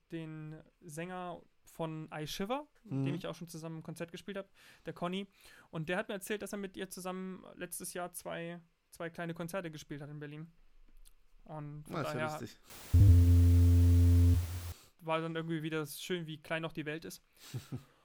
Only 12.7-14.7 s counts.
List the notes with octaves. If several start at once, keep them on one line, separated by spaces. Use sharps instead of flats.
F2
G2
F2